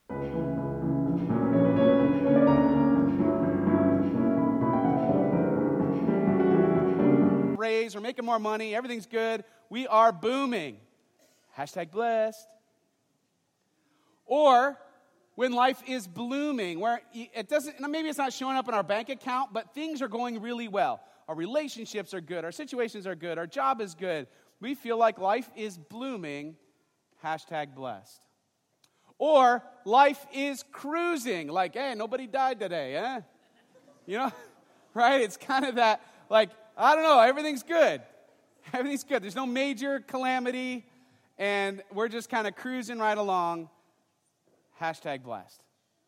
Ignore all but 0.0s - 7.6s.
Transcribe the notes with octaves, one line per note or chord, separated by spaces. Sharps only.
C#2 B4
C#3 E3
C#2
C#3 E3
A#1
A#2 F#3 C#4
B4
A#1 C#5
B4
A#2 F#3 C#4 C#5
B4
D2 B4
D3 A#3 C#4 C#5
D5
D2 A#5
D3 A#3 C#4
G1
G2 F#3 C#4 E4
G1
G2 F#3 C#4 E4
B1
B2 A#3 C#4 E4
B1 B5
B2 A#3 C#4 E4 B5
G5
F#1 F#5
E5
F#2 D3 G3 D5
B4
F#1 A#4
F#2 D3 G3
F#2
E3 G3
F#2 F#4
F#4
E3 G3 F#4
E4
F#2 F#4
C#3 G3 A#3 D4
F#2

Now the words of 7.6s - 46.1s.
raise, we're making more money, everything's good, we are booming. Hashtag blessed. Or when life is blooming, where it doesn't, maybe it's not showing up in our bank account, but things are going really well. Our relationships are good, our situations are good, our job is good. We feel like life is blooming. Hashtag blessed. Or life is cruising, like, hey, nobody died today, eh? You know, right? It's kind of that, like, I don't know, everything's good. Everything's good. There's no major calamity, and we're just kind of cruising right along. Hashtag blessed.